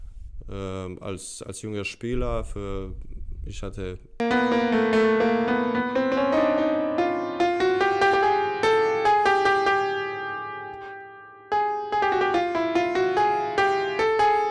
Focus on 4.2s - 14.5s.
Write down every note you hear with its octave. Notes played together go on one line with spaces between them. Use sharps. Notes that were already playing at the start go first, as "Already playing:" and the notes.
Already playing: A#3
B3
A#3
A3
A3
A#3
B3
B3
C4
C4
C#4
D#4
D4
D#4
F4
F4
F#4
G4
G4
G4
G#4
A4
G#4
G4
G4
G4
G#4
G#4
G4
F#4
G4
F4
E4
F4
F#4
G#4
G4
A4
G#4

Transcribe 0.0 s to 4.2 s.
ähm, als, als junger Spieler. Für, ich hatte